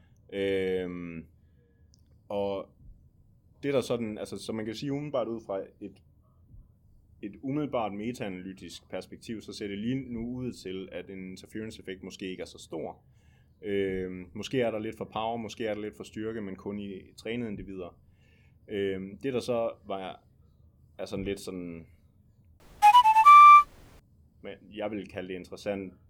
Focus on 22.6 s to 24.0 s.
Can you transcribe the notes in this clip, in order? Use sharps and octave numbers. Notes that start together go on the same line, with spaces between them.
G#5
B5
A5
A5
D6